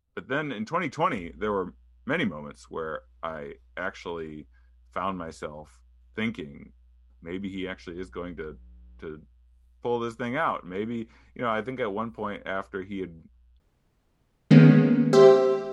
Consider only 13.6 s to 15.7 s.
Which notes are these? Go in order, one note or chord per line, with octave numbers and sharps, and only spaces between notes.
D#3 G#3 A#3 B3 C#4
G4 C5 E5